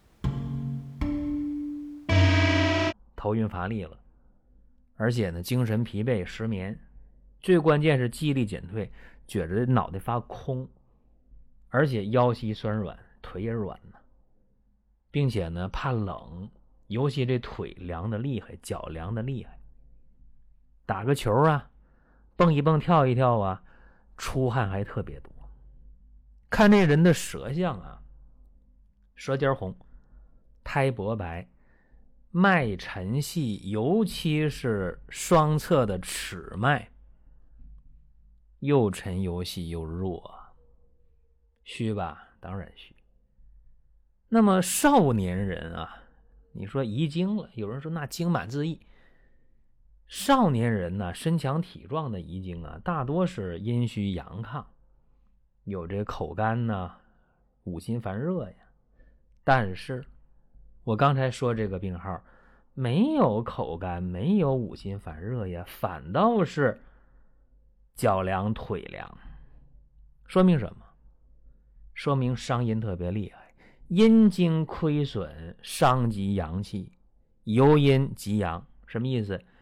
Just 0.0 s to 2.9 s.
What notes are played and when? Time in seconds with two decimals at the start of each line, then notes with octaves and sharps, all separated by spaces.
0.24 C#3 A#3
1.01 D4
2.09 F#2 D#4 E4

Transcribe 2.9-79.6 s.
头晕乏力了，而且呢，精神疲惫、失眠，最关键是记忆力减退，觉着脑袋发空，而且腰膝酸软，腿也软呢，并且呢，怕冷。尤其这腿凉的厉害，脚凉的厉害。打个球啊，蹦一蹦，跳一跳啊，出汗还特别多。看那人的舌象啊，舌尖红，苔薄白，脉沉细，尤其是双侧的尺脉，又沉又细又弱，虚吧？当然虚。那么少年人啊。你说遗精了，有人说那精满自溢。少年人呢，身强体壮的遗精啊，大多是阴虚阳亢，有这口干呐，五心烦热呀。但是，我刚才说这个病号没有口干，没有五心烦热呀，反倒是脚凉腿凉，说明什么？说明伤阴特别厉害。阴经亏损，伤及阳气，由阴及阳，什么意思？